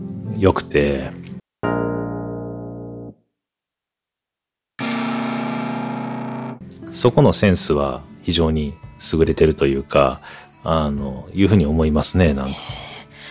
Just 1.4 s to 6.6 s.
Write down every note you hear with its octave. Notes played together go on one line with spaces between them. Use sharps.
A#1 G#3 A#4 A#5
C3 A#3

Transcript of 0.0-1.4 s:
良くて、